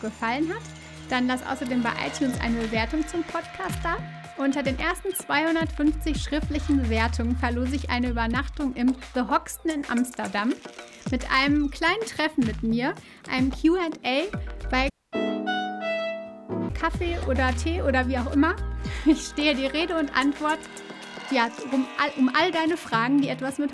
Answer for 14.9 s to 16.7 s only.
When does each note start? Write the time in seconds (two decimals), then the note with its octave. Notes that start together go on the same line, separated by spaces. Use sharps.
15.13 G#3 B3 D#4 F#4 A4 E5
15.47 F#5
15.82 E5
16.49 A2 F#3 B3 E4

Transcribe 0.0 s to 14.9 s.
gefallen hat, dann lass außerdem bei iTunes eine Bewertung zum Podcast da unter den ersten 250 schriftlichen Bewertungen verlose ich eine Übernachtung im The Hoxton in Amsterdam mit einem kleinen Treffen mit mir, einem QA bei